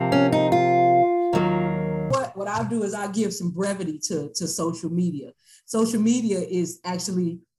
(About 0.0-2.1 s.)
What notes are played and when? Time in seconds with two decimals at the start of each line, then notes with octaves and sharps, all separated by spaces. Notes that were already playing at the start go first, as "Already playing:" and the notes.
Already playing: C3 F3 A#3
0.12 C#4
0.32 D#4
0.52 F4
1.33 D#2 D#3 F#3 A#3